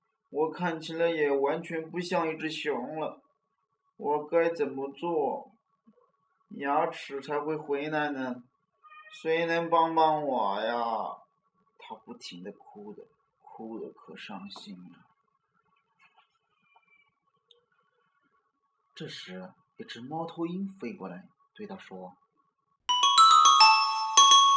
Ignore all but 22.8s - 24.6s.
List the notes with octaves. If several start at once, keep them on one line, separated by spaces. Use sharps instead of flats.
B5
C#6
E6
D#6
C#6
A5
C#6
C#6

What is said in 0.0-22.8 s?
我看起来也完全不像一只熊了。我该怎么做，牙齿才会回来呢？谁能帮帮我呀？他不停的哭的，哭的可伤心了。这时，一只猫头鹰飞过来，对他说